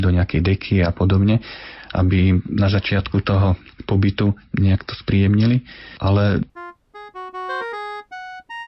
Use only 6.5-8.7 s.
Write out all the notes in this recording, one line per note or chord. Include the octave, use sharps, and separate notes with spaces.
F4
G#4
F#4
F#4
C5
A#4
G#4
F#5
A#5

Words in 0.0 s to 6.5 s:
do nejakej deky a podobne aby na začiatku toho pobytu nejak to spríjemnili. Ale